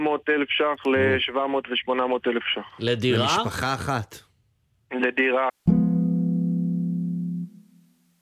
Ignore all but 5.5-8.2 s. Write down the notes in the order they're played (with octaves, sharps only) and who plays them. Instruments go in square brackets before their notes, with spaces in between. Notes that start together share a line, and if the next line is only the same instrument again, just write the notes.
[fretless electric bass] F3 G#3 A3 B3